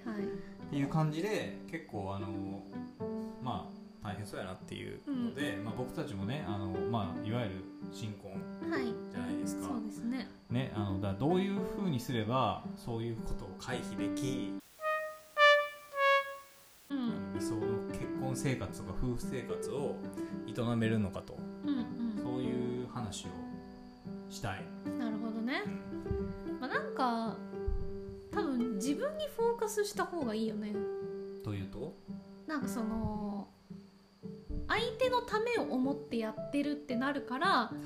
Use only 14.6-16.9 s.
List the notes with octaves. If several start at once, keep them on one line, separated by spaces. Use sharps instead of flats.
D#5
D5
C#5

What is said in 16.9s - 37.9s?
あの理想の結婚生活とか夫婦生活を営めるのかと。うん。そういう話をしたい、スした方がいいよね。というと？なんかその相手のためを思ってやってるってなるから、い。